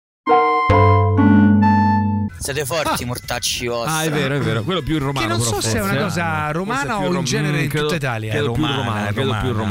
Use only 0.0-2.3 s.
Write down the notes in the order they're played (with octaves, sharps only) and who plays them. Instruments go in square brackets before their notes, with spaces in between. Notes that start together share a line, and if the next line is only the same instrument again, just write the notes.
[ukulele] D#4 A#4 F#5 [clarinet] C6
[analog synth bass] G2 [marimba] A4 [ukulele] C5 F5 B5
[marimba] G#3 A#3 [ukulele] C#4 [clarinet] D4
[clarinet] A5